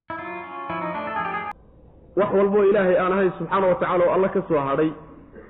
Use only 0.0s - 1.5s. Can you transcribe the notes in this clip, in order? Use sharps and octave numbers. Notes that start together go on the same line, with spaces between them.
E4
F#3 F4
C#4
F3 E4
D#4
A3 D4
A4
G#4
F3
G4
G#4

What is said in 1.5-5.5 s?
wax walboo ilaahay aan ahayn subxaana wa tacala oo alla ka soo hadhay